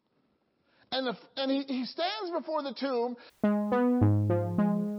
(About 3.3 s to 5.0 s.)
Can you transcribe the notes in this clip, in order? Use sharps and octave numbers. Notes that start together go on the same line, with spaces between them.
G#3
B3
G#2
F3
G#3